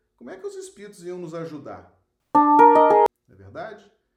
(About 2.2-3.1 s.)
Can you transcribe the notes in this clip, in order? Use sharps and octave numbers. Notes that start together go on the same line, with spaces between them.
D4
A#4
D#5
G#4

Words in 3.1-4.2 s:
Não é verdade?